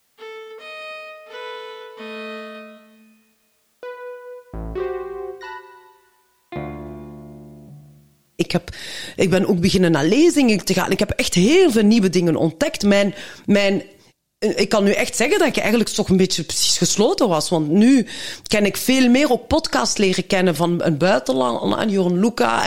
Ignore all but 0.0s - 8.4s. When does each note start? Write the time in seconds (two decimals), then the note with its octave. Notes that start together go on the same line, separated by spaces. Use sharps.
0.18 A4
0.59 D#5
1.27 A4 B4
1.97 A3 D#5
3.83 B4
4.54 A1
4.75 F#4 G4 C5
5.41 A5 B5 F#6 A#6
6.52 D2 F4